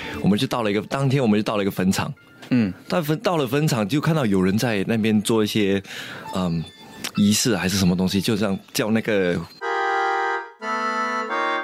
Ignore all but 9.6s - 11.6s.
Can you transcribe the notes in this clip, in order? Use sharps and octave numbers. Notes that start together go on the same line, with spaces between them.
F4 G4 G#4 A#4 G5 B5
A3 B3 A4 B5 F6
A#3 D#4 F4 C#5 F5 G5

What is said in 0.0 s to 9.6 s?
我们就到了一个当天我们就到了一个坟场，嗯。但坟到了坟场就看到有人在那边做一些嗯仪式还是什么东西，就这样叫那个